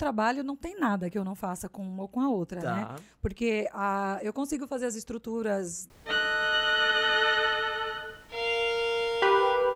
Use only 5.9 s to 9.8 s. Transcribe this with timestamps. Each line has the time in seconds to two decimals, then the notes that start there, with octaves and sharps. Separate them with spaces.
6.06 A4 D#5 F#6
8.32 A#4 F5
9.22 G4 B4